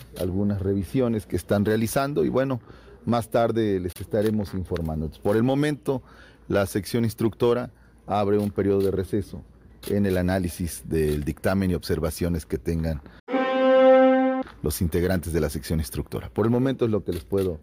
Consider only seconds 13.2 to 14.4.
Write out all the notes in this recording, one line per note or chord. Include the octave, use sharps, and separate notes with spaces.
C4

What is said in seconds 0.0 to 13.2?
algunas revisiones que están realizando y bueno, más tarde les estaremos informando. Por el momento, la sección instructora abre un periodo de receso en el análisis del dictamen y observaciones que tengan